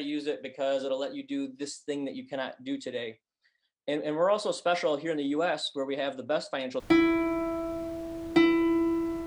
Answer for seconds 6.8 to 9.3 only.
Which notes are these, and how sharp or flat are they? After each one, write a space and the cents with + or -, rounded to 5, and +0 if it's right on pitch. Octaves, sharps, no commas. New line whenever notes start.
E4 +10
E4 +15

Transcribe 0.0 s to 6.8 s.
to use it because it'll let you do this thing that you cannot do today. And, and we're also special here in the US where we have the best financial